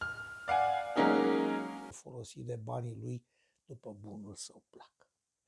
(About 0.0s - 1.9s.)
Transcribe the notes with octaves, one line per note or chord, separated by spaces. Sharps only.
F6
D5 F5 F#5 G#5
F#3 G#3 A#3 C#4 D#4 G#4